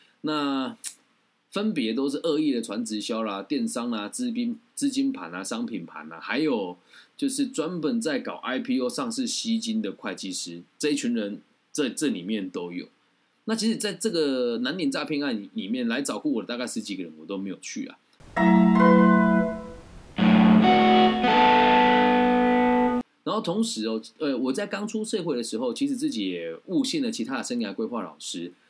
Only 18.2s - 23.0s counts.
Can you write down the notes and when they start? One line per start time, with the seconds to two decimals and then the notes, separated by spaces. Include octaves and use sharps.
18.36 F#3 A3 E4 E5 A#5
18.75 B4 C6
20.18 F#2 A2
20.61 A2 F#4
21.24 B3 A4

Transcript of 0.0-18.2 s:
那。分别都是恶意的传直销啦、电商啦、资金资金盘啊、商品盘啊，还有 就是专门在搞 IPO 上市吸金的会计师，这一群人在这里面都有。那其实，在这个南岭诈骗案里面来找过我的大概十几个人，我都没有去啊。